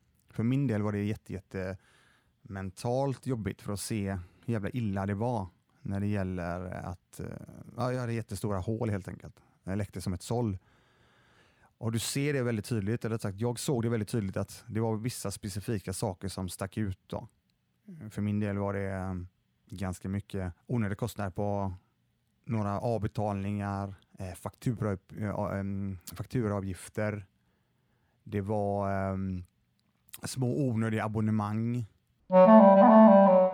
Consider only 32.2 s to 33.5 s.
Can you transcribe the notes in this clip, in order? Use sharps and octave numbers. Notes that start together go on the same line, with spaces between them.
F#3
A3
G3
G3
B3
A3
G3
F#3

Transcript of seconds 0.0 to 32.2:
För min del var det jätte, jätte mentalt jobbigt för att se hur jävla illa det var när det gäller att, eh, ja, jag hade jättestora hål helt enkelt. Jag läckte som ett såll. Och du ser det väldigt tydligt, eller sagt, jag såg det väldigt tydligt att det var vissa specifika saker som stack ut. Då. Eh, för min del var det eh, ganska mycket onödiga kostnader på några avbetalningar, eh, faktura, fakturaavgifter. Det var små onödiga abonnemang